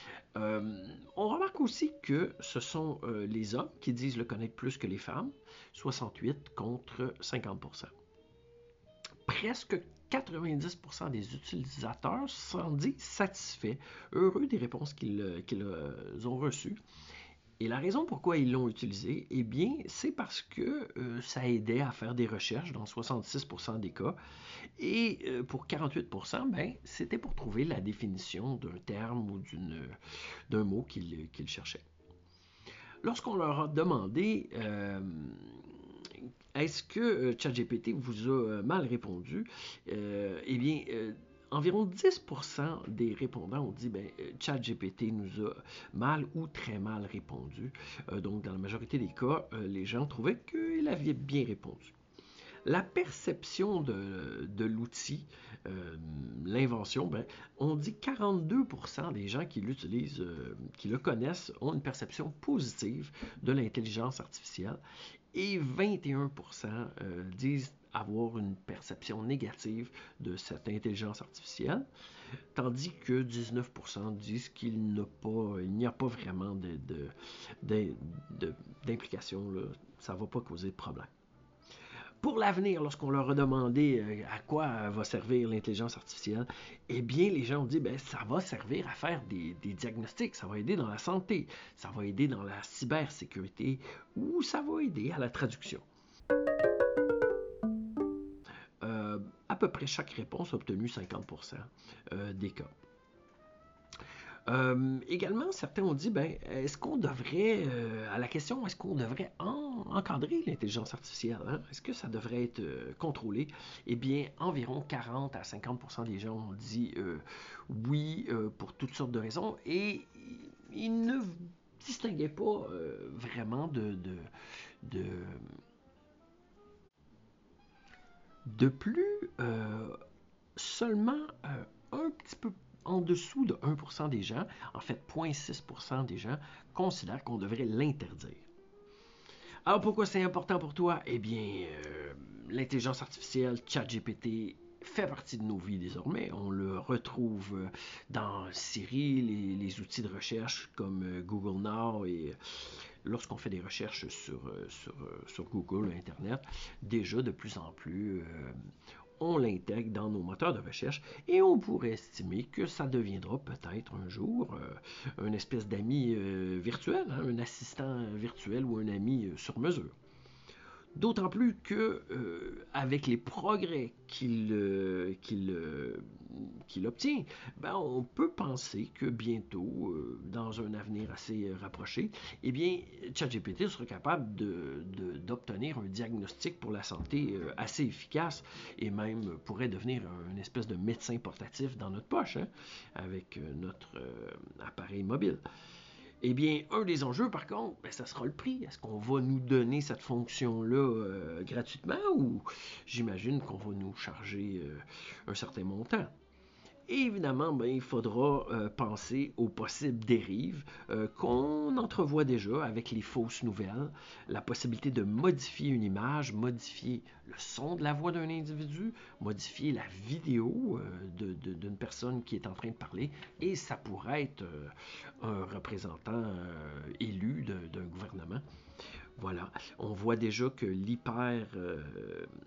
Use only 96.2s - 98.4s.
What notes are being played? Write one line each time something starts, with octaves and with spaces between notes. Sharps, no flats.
D4 B4 C#5
C#5 D#5
D#5
F4 G#4 C5 D5
B4 C#5
D4 B4
A#4
A4 B4
G4
A3
D4 G4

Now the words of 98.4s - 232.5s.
Euh, à peu près chaque réponse a obtenu 50% euh, des cas. Euh, également, certains ont dit, ben, est-ce qu'on devrait, à la question, est-ce qu'on devrait encadrer l'intelligence artificielle? Hein? Est-ce que ça devrait être contrôlé? Eh bien, environ 40 à 50 des gens ont dit oui pour toutes sortes de raisons et ils ne distinguaient pas vraiment de, de plus, euh, seulement euh, un petit peu en dessous de 1% des gens, en fait 0,6% des gens, considèrent qu'on devrait l'interdire. Alors pourquoi c'est important pour toi? Eh bien, euh, l'intelligence artificielle, ChatGPT, fait partie de nos vies désormais. On le retrouve dans Siri, les, outils de recherche comme Google Now et lorsqu'on fait des recherches sur, euh, sur, euh, Google, Internet, déjà de plus en plus, euh, on l'intègre dans nos moteurs de recherche et on pourrait estimer que ça deviendra peut-être un jour une espèce d'ami virtuel, hein, un assistant virtuel ou un ami sur mesure. D'autant plus que euh, avec les progrès qu'il euh, euh, qu'il obtient, ben, on peut penser que bientôt, dans un avenir assez rapproché, eh bien, ChatGPT sera capable d'obtenir de, un diagnostic pour la santé assez efficace et même pourrait devenir une espèce de médecin portatif dans notre poche hein, avec notre appareil mobile. Eh bien, un des enjeux, par contre, ben, ça sera le prix. Est-ce qu'on va nous donner cette fonction-là euh, gratuitement ou j'imagine qu'on va nous charger euh, un certain montant? Évidemment, ben, il faudra euh, penser aux possibles dérives euh, qu'on entrevoit déjà avec les fausses nouvelles, la possibilité de modifier une image, modifier le son de la voix d'un individu, modifier la vidéo euh, d'une personne qui est en train de parler, et ça pourrait être un représentant élu d'un gouvernement. Voilà, on voit déjà que l'hyper